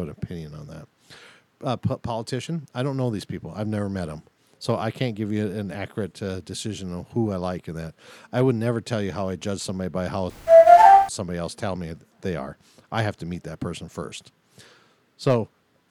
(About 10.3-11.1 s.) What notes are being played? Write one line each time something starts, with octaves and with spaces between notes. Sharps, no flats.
E5
F5
A5
G5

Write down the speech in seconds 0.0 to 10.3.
an opinion on that uh, politician. I don't know these people. I've never met them. So I can't give you an accurate uh, decision on who I like in that. I would never tell you how I judge somebody by how